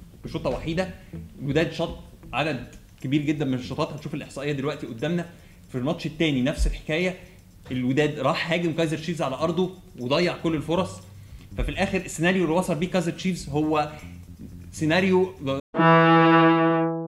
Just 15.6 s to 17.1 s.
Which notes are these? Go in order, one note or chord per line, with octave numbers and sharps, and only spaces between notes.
E3